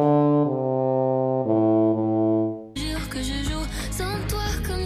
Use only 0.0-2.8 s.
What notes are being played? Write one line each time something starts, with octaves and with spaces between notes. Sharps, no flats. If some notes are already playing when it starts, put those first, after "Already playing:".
Already playing: D3
C3
A2
A2